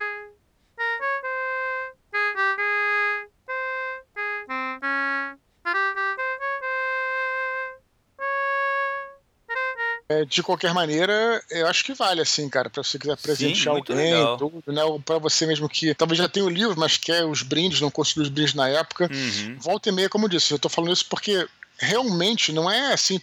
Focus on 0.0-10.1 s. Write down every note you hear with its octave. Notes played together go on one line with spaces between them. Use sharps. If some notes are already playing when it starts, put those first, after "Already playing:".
Already playing: G#4
A#4
C#5
C5
G#4
G4
G#4
C5
G#4
C4
C#4
F4
G4
G4
C5
C#5
C5
C#5
A#4
C5
A#4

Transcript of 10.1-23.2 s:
É, de qualquer maneira, eu acho que vale, assim, cara, pra você quiser presentear Sim, alguém, tudo, né? Ou pra você mesmo que talvez já tenha o livro, mas quer os brindes, não conseguiu os brindes na época. Uhum. Volta e meia, como eu disse, eu tô falando isso porque realmente não é assim.